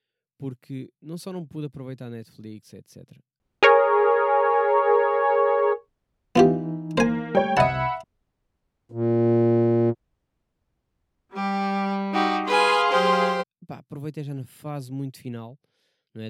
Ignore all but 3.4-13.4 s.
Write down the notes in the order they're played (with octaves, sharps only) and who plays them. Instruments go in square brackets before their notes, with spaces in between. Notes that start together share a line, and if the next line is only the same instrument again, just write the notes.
[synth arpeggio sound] G#4 A#4 C#5
[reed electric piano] E3 D#4 [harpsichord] B3 F4 G4
[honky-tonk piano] A#3 [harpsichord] C5 G#5
[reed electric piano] G3 A3 [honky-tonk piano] C#5 G5
[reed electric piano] C2 C3 G#6 [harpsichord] D#5 A5 [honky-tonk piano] E5 F#5 B5
[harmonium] A#2
[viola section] G3 [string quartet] G4
[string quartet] D#4 F#4 G4
[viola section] G#4 F5 C6 [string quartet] B4 G#5
[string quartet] F#3 G4 C5